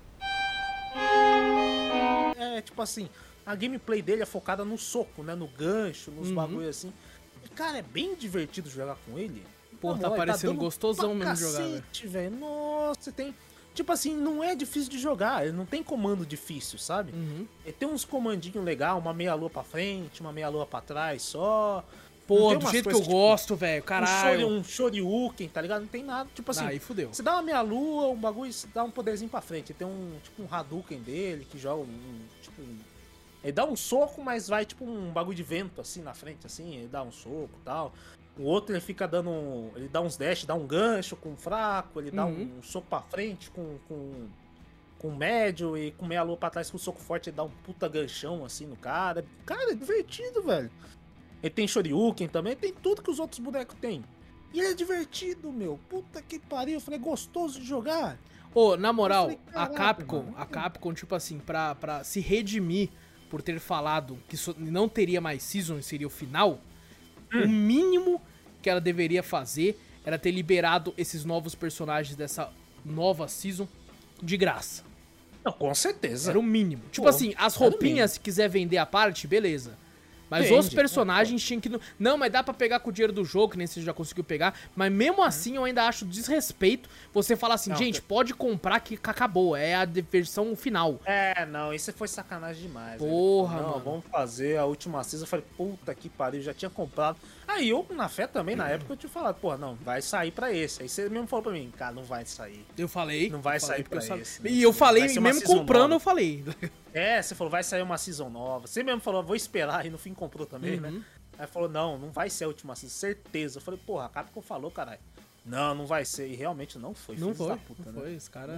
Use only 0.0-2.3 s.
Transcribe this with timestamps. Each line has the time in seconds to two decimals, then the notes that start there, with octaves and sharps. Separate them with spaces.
0.22 G5
0.93 C4 G#4
1.56 D#5
1.89 B3 D#4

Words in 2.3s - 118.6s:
é tipo assim, a gameplay dele é focada no soco, né? No gancho, nos Uhum. bagulho assim. E, cara, é bem divertido jogar com ele. Pô, tá ele parecendo dando gostosão mesmo jogar, cacete, velho. Nossa, você tem tipo assim, não é difícil de jogar, não tem comando difícil, sabe? Uhum. Ele tem uns comandinhos legal, uma meia lua pra frente, uma meia lua pra trás só. Pô, do jeito que eu tipo, gosto, velho. Um, Caralho. shori, um shoryuken, tá ligado? Não tem nada, tipo assim. Aí fudeu. Você dá uma meia lua, um bagulho, você dá um poderzinho pra frente. Tem um, tipo, um Hadouken dele que joga um, um, tipo, um- ele dá um soco, mas vai tipo um bagulho de vento assim na frente, assim, ele dá um soco e tal. O outro ele fica dando. Ele dá uns dash, dá um gancho com fraco, ele dá Uhum. um soco pra frente com. com com médio e com meia lua pra trás com soco forte, ele dá um puta ganchão assim no cara. Cara, é divertido, velho. Ele tem Shoryuken também, tem tudo que os outros bonecos têm. E ele é divertido, meu. Puta que pariu. Eu falei, é gostoso de jogar. Ô, na moral, falei, a "Caraca, Capcom, mano." a Capcom, tipo assim, pra, pra se redimir por ter falado que não teria mais season e seria o final, Hum. o mínimo que ela deveria fazer era ter liberado esses novos personagens dessa nova season de graça. Não, com certeza. Era o mínimo. Tipo Pô, assim, as roupinhas, se quiser vender a parte, beleza. Mas Vende, os personagens tinham que. Não, mas dá pra pegar com o dinheiro do jogo, que nem você já conseguiu pegar. Mas mesmo assim, eu ainda acho desrespeito você falar assim, Não, gente, pode comprar que acabou. É a versão final. É, não, isso foi sacanagem demais. Porra, velho. Não, mano. vamos fazer a última season. Eu falei, puta que pariu, já tinha comprado. Aí eu, na fé também, na época, eu tinha falado, porra, não, vai sair pra esse. Aí você mesmo falou pra mim, cara, não vai sair. Eu falei. Não vai eu falei sair eu pra sabia. esse, né? E eu falei, mesmo comprando, nova. eu falei. É, você falou, vai sair uma season nova. Você mesmo falou, vou esperar, e no fim comprou também, né? Uhum. Aí falou, não, não vai ser a última season, certeza. Eu falei, porra, a Capcom falou, caralho. Não, não vai ser. E realmente não foi. Não foi. puta, não né? foi, os caras.